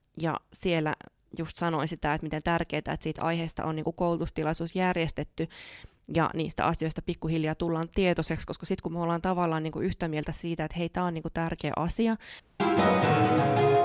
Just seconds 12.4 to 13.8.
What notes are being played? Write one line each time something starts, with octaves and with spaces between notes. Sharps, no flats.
E4 F4 G4
F#2 B3 D#5
D3 D#3 F#4
B3
C#3
F4 G#4